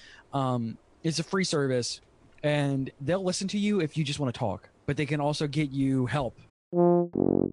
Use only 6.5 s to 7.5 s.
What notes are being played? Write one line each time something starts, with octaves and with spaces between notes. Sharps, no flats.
F3
F#1